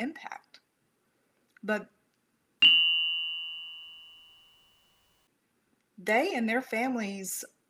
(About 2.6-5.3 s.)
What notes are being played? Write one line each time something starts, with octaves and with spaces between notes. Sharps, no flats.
F7 F#7